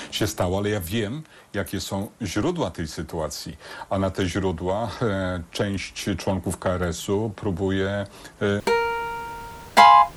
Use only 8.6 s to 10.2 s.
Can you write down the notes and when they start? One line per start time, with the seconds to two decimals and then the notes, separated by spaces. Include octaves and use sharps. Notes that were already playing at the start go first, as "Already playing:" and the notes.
8.67 A#4
9.77 F5 G#5 B5 C6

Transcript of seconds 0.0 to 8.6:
się stało, ale ja wiem, jakie są źródła tej sytuacji, a na te źródła e, część członków KRS-u próbuje e,